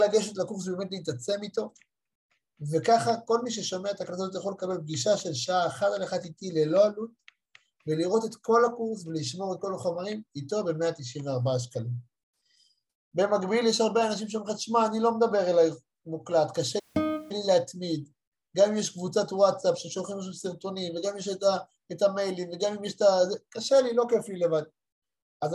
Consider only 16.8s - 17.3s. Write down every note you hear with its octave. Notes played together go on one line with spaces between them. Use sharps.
D#4